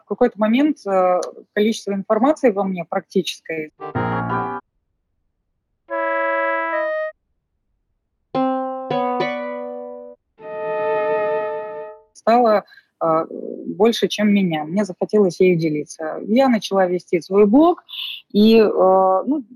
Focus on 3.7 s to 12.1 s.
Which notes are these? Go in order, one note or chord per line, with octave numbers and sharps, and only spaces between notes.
D3 D#3 G4
A#1 C4 G#4 A#4
C#4
A2 B3 G4 G5
E4 C#5
D#5
C4
B3 C#5
B4 D5 B5 C#6
A4 D#5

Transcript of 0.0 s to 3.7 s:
в какой-то момент э, количество информации во мне практической